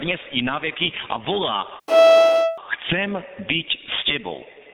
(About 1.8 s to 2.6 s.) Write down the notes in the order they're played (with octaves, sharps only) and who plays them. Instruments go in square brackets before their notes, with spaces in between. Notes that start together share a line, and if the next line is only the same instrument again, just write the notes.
[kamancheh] E5